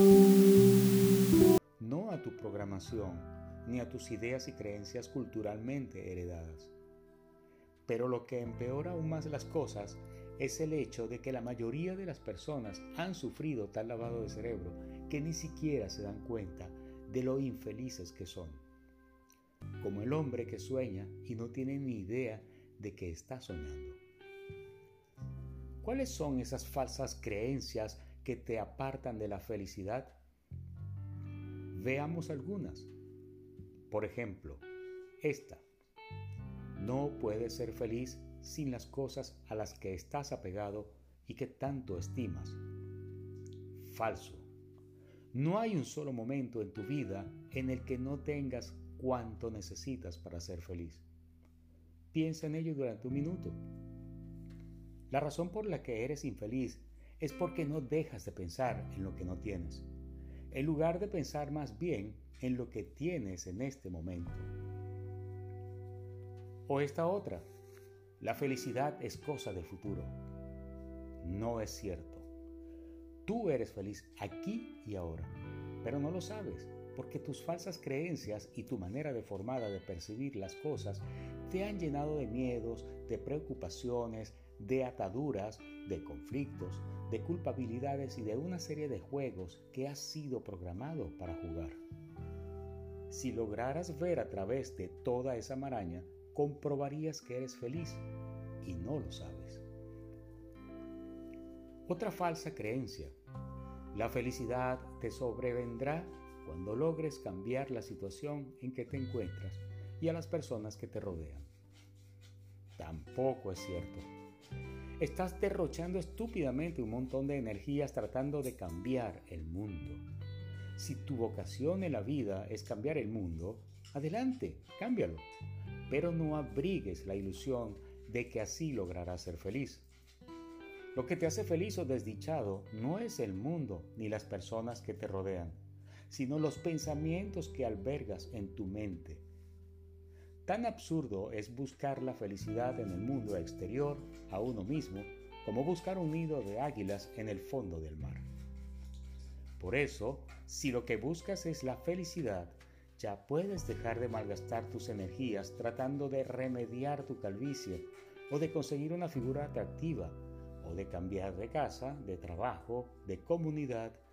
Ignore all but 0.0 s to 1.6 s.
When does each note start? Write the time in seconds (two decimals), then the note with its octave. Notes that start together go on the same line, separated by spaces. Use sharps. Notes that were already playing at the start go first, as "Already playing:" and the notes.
Already playing: G3 G4
0.11 F#3 C4
0.57 B2
1.04 F#3 C4
1.33 E4
1.41 F#4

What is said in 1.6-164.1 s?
no a tu programación ni a tus ideas y creencias culturalmente heredadas. Pero lo que empeora aún más las cosas es el hecho de que la mayoría de las personas han sufrido tal lavado de cerebro que ni siquiera se dan cuenta de lo infelices que son. Como el hombre que sueña y no tiene ni idea de que está soñando. ¿Cuáles son esas falsas creencias que te apartan de la felicidad? Veamos algunas. Por ejemplo, esta. No puedes ser feliz sin las cosas a las que estás apegado y que tanto estimas. Falso. No hay un solo momento en tu vida en el que no tengas cuanto necesitas para ser feliz. Piensa en ello durante un minuto. La razón por la que eres infeliz es porque no dejas de pensar en lo que no tienes en lugar de pensar más bien en lo que tienes en este momento. O esta otra, la felicidad es cosa del futuro. No es cierto. Tú eres feliz aquí y ahora, pero no lo sabes porque tus falsas creencias y tu manera deformada de percibir las cosas te han llenado de miedos, de preocupaciones, de ataduras, de conflictos, de culpabilidades y de una serie de juegos que has sido programado para jugar. Si lograras ver a través de toda esa maraña, comprobarías que eres feliz y no lo sabes. Otra falsa creencia. La felicidad te sobrevendrá cuando logres cambiar la situación en que te encuentras y a las personas que te rodean. Tampoco es cierto. Estás derrochando estúpidamente un montón de energías tratando de cambiar el mundo. Si tu vocación en la vida es cambiar el mundo, adelante, cámbialo. Pero no abrigues la ilusión de que así lograrás ser feliz. Lo que te hace feliz o desdichado no es el mundo ni las personas que te rodean, sino los pensamientos que albergas en tu mente Tan absurdo es buscar la felicidad en el mundo exterior a uno mismo como buscar un nido de águilas en el fondo del mar. Por eso, si lo que buscas es la felicidad, ya puedes dejar de malgastar tus energías tratando de remediar tu calvicie o de conseguir una figura atractiva o de cambiar de casa, de trabajo, de comunidad,